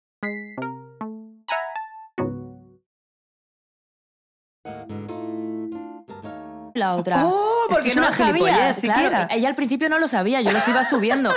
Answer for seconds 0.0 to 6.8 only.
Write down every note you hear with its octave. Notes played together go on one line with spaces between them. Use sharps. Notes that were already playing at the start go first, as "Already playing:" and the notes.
G#3 B6 C7
C3 A#4
A3
E5 F#5 G#5 A#5 B5
A5
C#2 G#2 F#3 B3 F#4
D#2 A2 G#3 A#3 D#5 F#5
G#2 B2 D3
A2 A3 D#4 F4
D4 F4
D2 G2 A#4 A5
D#2 A3 D#4 C#5 F5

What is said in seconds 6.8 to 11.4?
Y la otra, Oh, "Esto porque es no una sabía gilipollez". siquiera. Claro, ella al principio no lo sabía, yo los iba subiendo.